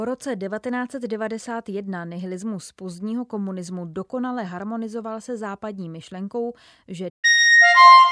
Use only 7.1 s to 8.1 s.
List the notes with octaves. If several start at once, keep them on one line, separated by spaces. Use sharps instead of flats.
A#6
F5
C6